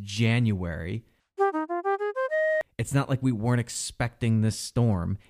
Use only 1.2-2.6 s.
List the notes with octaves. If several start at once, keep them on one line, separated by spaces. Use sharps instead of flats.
G4
D#4
F4
G4
G#4
C5
D#5